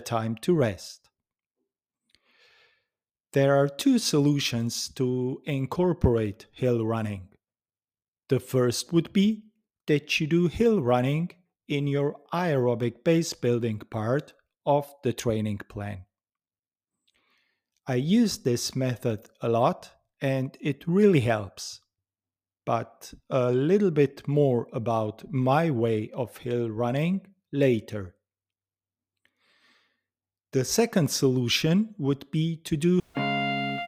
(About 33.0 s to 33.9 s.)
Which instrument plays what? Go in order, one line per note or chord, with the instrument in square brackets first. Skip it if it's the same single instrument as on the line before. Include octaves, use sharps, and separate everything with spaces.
[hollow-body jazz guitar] C#3 G#3 [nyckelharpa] F5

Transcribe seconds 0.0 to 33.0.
time to rest. There are two solutions to incorporate hill running. The first would be that you do hill running in your aerobic base building part of the training plan. I use this method a lot and it really helps but a little bit more about my way of hill running later. The second solution would be to do